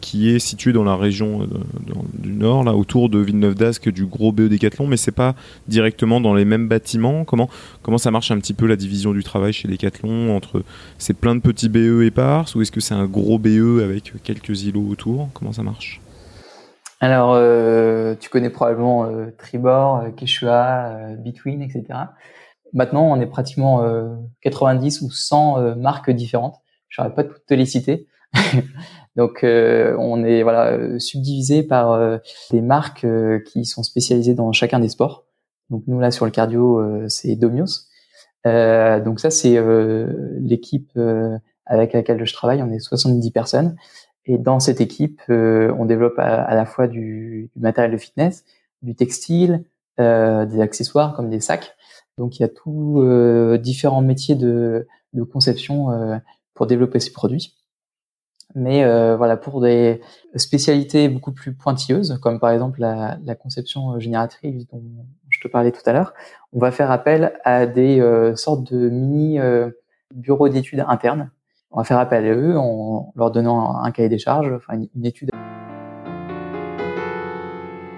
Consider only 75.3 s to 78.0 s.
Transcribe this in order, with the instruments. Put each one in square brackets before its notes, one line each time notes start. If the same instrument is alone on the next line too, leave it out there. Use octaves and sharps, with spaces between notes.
[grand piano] A2 F3 F4
D4
F2 D3 F3 F4
D4 F#4
F4 G#4
F#2 C#3 F3 G#4 B4
F#4 A4